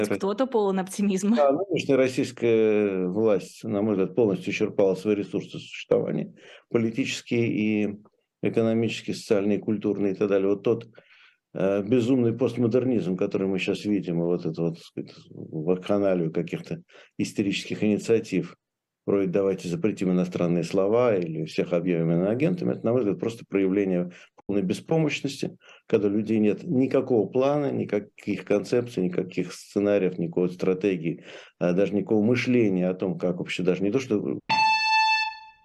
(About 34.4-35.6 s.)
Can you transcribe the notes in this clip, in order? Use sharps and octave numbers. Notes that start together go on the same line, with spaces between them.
A5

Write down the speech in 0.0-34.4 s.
Хоть кто-то полон оптимизма. Да, нынешняя российская власть, на мой взгляд, полностью исчерпала свои ресурсы существования, политические и экономические, социальные, культурные и так далее. Вот тот э, безумный постмодернизм, который мы сейчас видим, и вот это вот, сказать, вакханалию каких-то истерических инициатив, вроде давайте запретим иностранные слова или всех объявим иноагентами, это, на мой взгляд, просто проявление полной беспомощности, когда у людей нет никакого плана, никаких концепций, никаких сценариев, никакой стратегии, а даже никакого мышления о том, как вообще даже не то, что